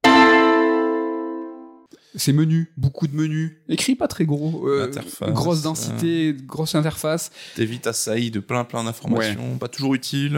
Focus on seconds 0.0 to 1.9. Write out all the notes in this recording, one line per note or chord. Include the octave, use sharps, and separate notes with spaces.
C4 E4 A4 F5